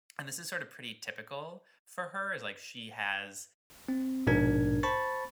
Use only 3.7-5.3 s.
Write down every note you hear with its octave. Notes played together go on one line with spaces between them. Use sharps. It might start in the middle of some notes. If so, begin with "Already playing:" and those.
C4
A#1 G#2 B2 D4 A#4 G#6
C5 A5 B5 C#6 A6